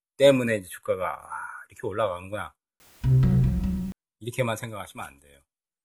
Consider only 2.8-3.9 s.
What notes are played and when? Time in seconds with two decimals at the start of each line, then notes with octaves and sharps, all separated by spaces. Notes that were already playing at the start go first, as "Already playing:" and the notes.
3.04 C3
3.23 F#3
3.44 F3
3.63 F#3